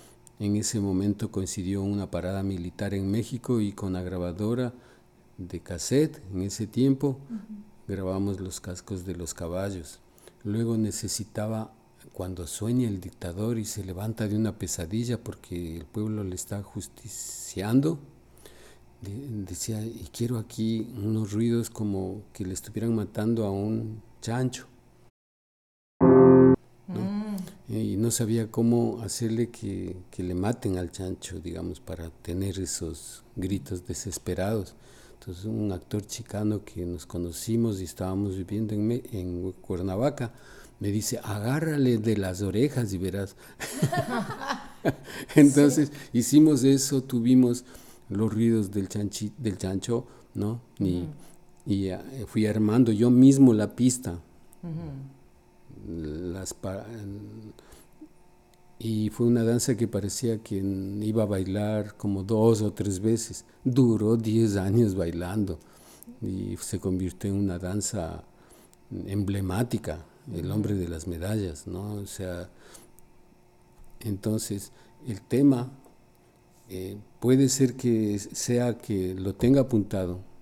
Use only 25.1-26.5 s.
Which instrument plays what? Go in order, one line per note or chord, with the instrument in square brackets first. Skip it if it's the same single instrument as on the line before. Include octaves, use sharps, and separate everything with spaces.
[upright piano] F2 C3 F3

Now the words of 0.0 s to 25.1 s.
en ese momento coincidió una parada militar en México y con la grabadora de cassette, en ese tiempo grabamos los cascos de los caballos. Luego necesitaba, cuando sueña el dictador y se levanta de una pesadilla porque el pueblo le está justiciando, decía, y quiero aquí unos ruidos como que le estuvieran matando a un chancho.